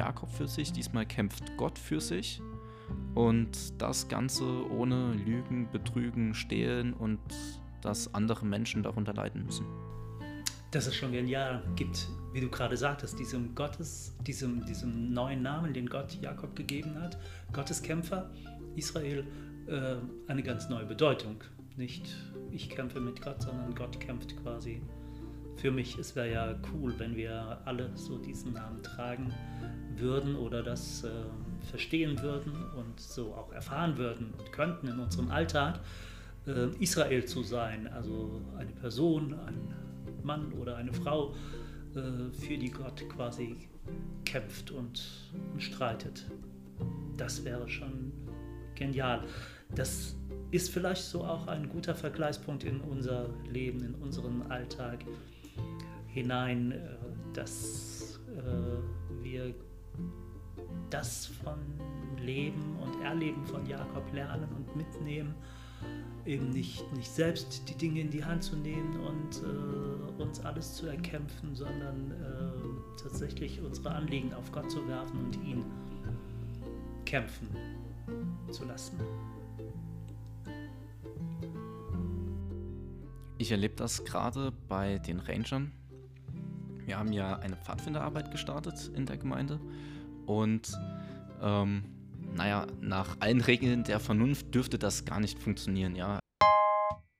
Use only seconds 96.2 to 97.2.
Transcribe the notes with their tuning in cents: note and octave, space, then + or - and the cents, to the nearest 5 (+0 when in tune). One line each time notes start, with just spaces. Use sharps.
D#5 +0 G#5 +0 C6 +0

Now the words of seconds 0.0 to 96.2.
Jakob für sich, diesmal kämpft Gott für sich. Und das Ganze ohne Lügen, Betrügen, Stehlen und dass andere Menschen darunter leiden müssen dass es schon genial gibt, wie du gerade sagtest, diesem Gottes, diesem, diesem neuen Namen, den Gott Jakob gegeben hat, Gotteskämpfer, Israel, äh, eine ganz neue Bedeutung. Nicht ich kämpfe mit Gott, sondern Gott kämpft quasi für mich. Es wäre ja cool, wenn wir alle so diesen Namen tragen würden oder das äh, verstehen würden und so auch erfahren würden und könnten in unserem Alltag. Äh, Israel zu sein, also eine Person, ein Mann oder eine Frau, äh, für die Gott quasi kämpft und, und streitet. Das wäre schon genial. Das ist vielleicht so auch ein guter Vergleichspunkt in unser Leben, in unseren Alltag hinein, äh, dass äh, wir das von Leben und Erleben von Jakob lernen und mitnehmen eben nicht, nicht selbst die Dinge in die Hand zu nehmen und äh, uns alles zu erkämpfen, sondern äh, tatsächlich unsere Anliegen auf Gott zu werfen und ihn kämpfen zu lassen. Ich erlebe das gerade bei den Rangern. Wir haben ja eine Pfadfinderarbeit gestartet in der Gemeinde und ähm, naja, nach allen Regeln der Vernunft dürfte das gar nicht funktionieren, ja.